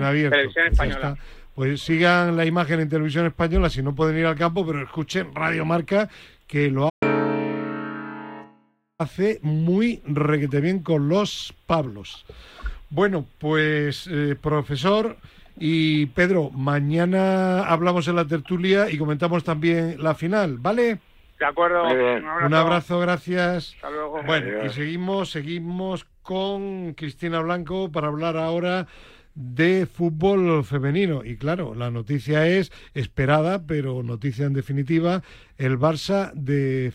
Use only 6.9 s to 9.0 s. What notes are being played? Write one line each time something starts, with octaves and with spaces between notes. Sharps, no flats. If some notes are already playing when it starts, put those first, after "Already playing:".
C#3 A3 D#4 A4 D7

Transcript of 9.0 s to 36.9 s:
hace muy requete bien con los Pablos. Bueno, pues eh, profesor... Y Pedro, mañana hablamos en la tertulia y comentamos también la final, ¿vale? De acuerdo. Un abrazo. gracias. Hasta luego. Bueno, y seguimos, seguimos con Cristina Blanco para hablar ahora de fútbol femenino. Y claro, la noticia es esperada, pero noticia en definitiva, el Barça de